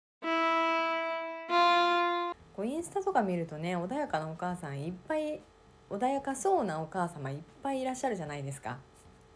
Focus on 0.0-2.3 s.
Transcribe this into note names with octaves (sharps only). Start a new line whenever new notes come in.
E4
F4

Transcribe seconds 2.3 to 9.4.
こうインスタとか見るとね穏やかなお母さんいっぱい穏やかそうなお母様いっぱいいらっしゃるじゃないですか。